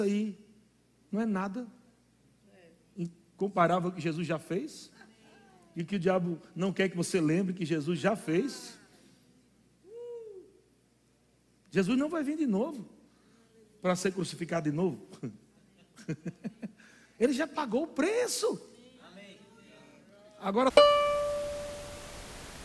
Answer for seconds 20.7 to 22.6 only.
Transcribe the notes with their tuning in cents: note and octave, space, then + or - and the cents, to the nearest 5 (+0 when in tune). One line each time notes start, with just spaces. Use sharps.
D5 -10